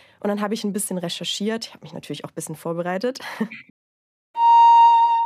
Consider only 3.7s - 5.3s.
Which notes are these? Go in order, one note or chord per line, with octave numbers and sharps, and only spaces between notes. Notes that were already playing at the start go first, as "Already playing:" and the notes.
A#5